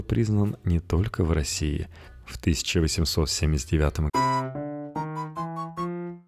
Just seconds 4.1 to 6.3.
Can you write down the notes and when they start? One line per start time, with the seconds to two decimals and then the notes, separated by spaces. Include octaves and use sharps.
4.14 C3 B5
4.55 D3
4.96 D#3 A#5
5.16 B5
5.36 E3 C6
5.56 C#6
5.77 F3 C#6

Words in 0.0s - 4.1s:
признан не только в России. В 1879